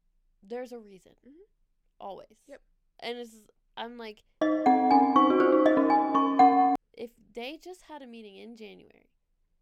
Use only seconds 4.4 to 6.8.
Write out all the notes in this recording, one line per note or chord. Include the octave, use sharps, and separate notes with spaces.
D#4 D#5
C4 F#5
C#4 G#5
D#4 C#6
F#4
F4 C5
D#4
D#4 D#5
C#4
G#5
C#4 C#6
C#4 F#5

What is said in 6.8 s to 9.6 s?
if they just had a meeting in January